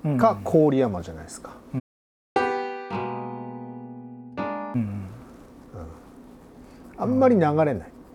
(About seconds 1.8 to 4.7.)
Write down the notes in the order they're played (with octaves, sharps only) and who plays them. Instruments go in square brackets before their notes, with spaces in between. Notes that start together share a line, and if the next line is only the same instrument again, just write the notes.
[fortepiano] B3 G4
[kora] B2 G#3 A#3
[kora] G#3 A#3 [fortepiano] D4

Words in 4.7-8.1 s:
うん。あんまり流れない。